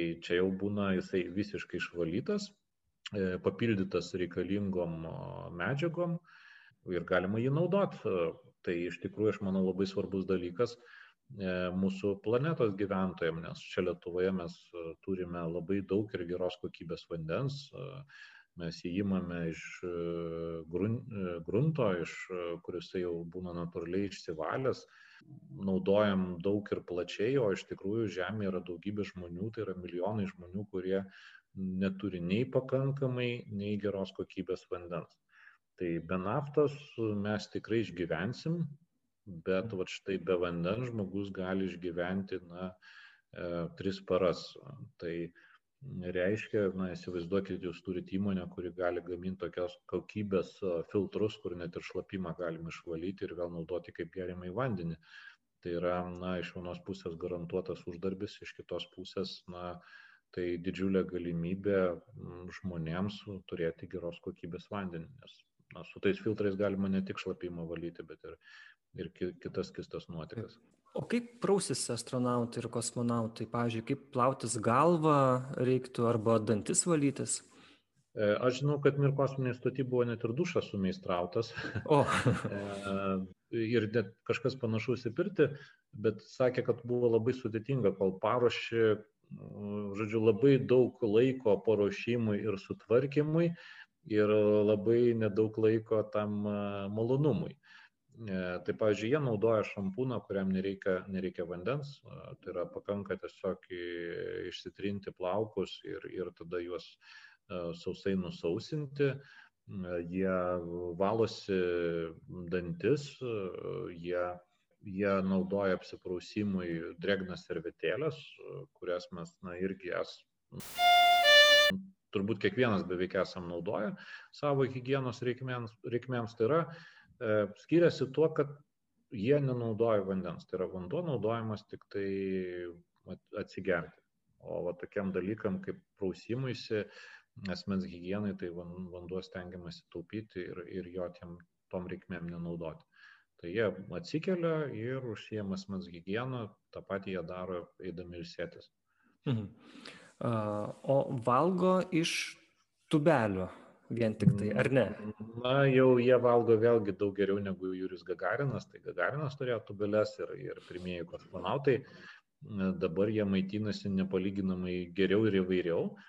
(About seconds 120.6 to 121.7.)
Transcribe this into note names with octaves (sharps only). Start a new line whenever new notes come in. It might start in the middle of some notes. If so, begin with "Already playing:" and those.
F5
D5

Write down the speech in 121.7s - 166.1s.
turbūt kiekvienas beveik esam naudoję savo hygienos reikmėms. reikmėms. Tai yra, skiriasi tuo, kad jie nenaudoja vandens, tai yra vanduo naudojamas tik tai atsigerti. O va, tokiam dalykam kaip prausimuisi, asmens hygienai, tai vanduo stengiamasi taupyti ir, ir jo tiem, tom reikmėm nenaudoti. Tai jie atsikelia ir užsijama asmens hygieną, tą patį jie daro eidami ilsėtis. Mhm. O valgo iš tubelio vien tik tai, ar ne? Na, jau jie valgo vėlgi daug geriau negu Jurijus Gagarinas, tai Gagarinas turėjo tubelės ir, ir pirmieji kosmonautai, dabar jie maitinasi nepalyginamai geriau ir įvairiau.